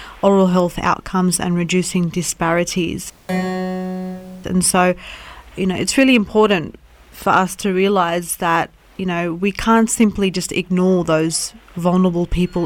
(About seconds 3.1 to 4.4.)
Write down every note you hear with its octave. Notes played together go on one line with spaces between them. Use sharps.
F#3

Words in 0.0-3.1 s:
oral health outcomes and reducing disparities.